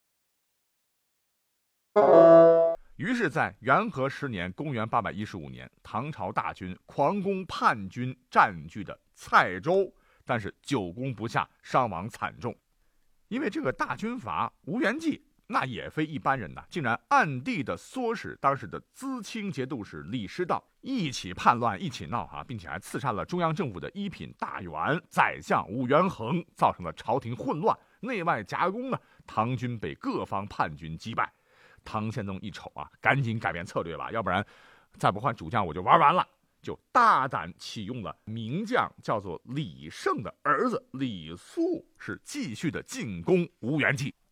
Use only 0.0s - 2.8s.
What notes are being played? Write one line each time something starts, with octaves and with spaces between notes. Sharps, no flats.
G#3
C#3
F#3
E3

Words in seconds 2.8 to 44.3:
于是，在元和十年（公元815年），唐朝大军狂攻叛军占据的蔡州，但是久攻不下，伤亡惨重。因为这个大军阀吴元济。那也非一般人呐，竟然暗地的唆使当时的资清节度使李师道一起叛乱，一起闹哈，并且还刺杀了中央政府的一品大员宰相武元衡，造成了朝廷混乱，内外夹攻呢。唐军被各方叛军击败，唐宪宗一瞅啊，赶紧改变策略吧，要不然再不换主将我就玩完了，就大胆启用了名将叫做李胜的儿子李肃，是继续的进攻吴元济。